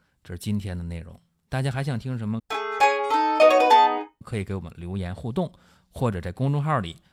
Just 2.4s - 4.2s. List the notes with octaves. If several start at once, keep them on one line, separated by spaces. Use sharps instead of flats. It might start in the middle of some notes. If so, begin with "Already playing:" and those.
A3 E4 G#4
C#4 G#4 G#5
D#4 A4
B3 D#4 F#4 D#5
C#5
B4
B3 D#4 G#4 A5